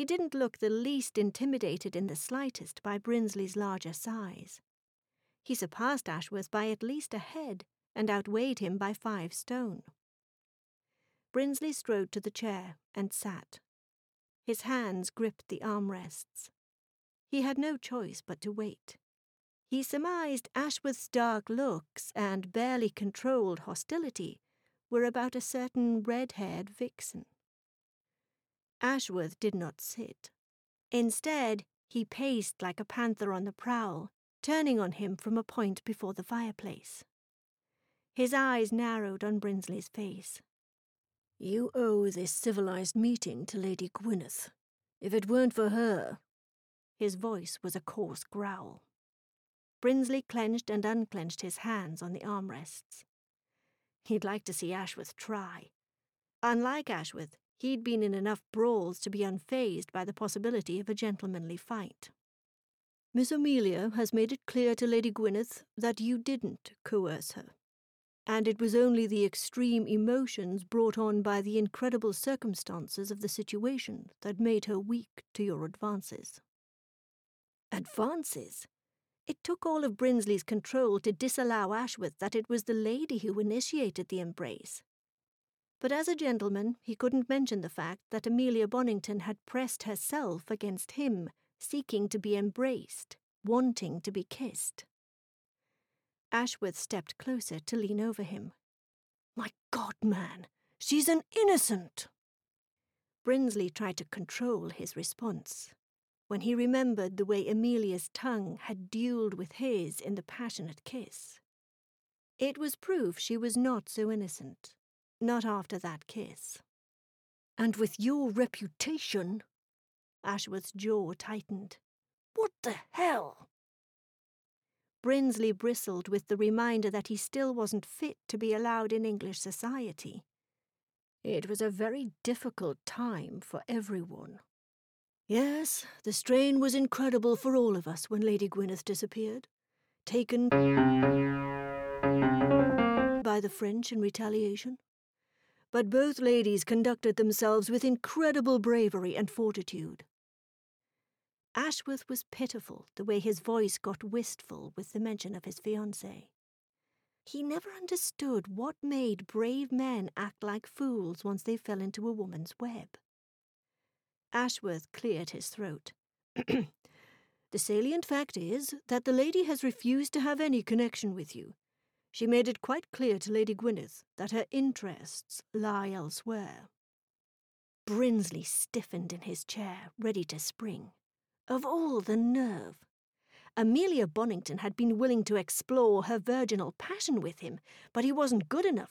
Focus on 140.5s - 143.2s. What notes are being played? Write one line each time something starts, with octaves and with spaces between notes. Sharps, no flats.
C#3
C3
C#3
C#3
C3
C#3
C#4
C4
C4
A#3
C4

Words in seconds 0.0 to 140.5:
didn't look the least intimidated in the slightest by Brinsley's larger size. He surpassed Ashworth by at least a head and outweighed him by five stone. Brinsley strode to the chair and sat. His hands gripped the armrests. He had no choice but to wait. He surmised Ashworth's dark looks and barely controlled hostility were about a certain red haired vixen. Ashworth did not sit. Instead, he paced like a panther on the prowl, turning on him from a point before the fireplace. His eyes narrowed on Brinsley's face. You owe this civilized meeting to Lady Gwyneth. If it weren't for her. His voice was a coarse growl. Brinsley clenched and unclenched his hands on the armrests. He'd like to see Ashworth try. Unlike Ashworth, he'd been in enough brawls to be unfazed by the possibility of a gentlemanly fight. Miss Amelia has made it clear to Lady Gwyneth that you didn't coerce her, and it was only the extreme emotions brought on by the incredible circumstances of the situation that made her weak to your advances. Advances? It took all of Brinsley's control to disallow Ashworth that it was the lady who initiated the embrace. But as a gentleman, he couldn't mention the fact that Amelia Bonington had pressed herself against him, seeking to be embraced, wanting to be kissed. Ashworth stepped closer to lean over him. My God, man, she's an innocent! Brinsley tried to control his response when he remembered the way Amelia's tongue had duelled with his in the passionate kiss. It was proof she was not so innocent, not after that kiss. And with your reputation, Ashworth's jaw tightened. What the hell? Brinsley bristled with the reminder that he still wasn't fit to be allowed in English society. It was a very difficult time for everyone. Yes, the strain was incredible for all of us when Lady Gwyneth disappeared, taken